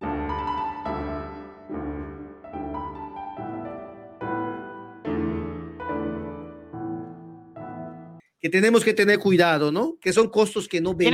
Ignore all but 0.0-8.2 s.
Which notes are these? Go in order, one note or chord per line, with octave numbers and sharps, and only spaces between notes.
D2 D3 G3 A5
B5
A5
B5
A5
D2 D3 G3 E5
D2 D3 G3
E5
D2 D3 G3 G5
B5
A5
G5
A2 G3 B3 E5
E5
D5
A2 G3 B3 B4
E2 D3 A3
B4
E2 D3 A3 D5
A2 E3 B3
A2 E3 B3 E5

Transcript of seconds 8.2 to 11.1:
que tenemos que tener cuidado, ¿no? Que son costos que no vemos.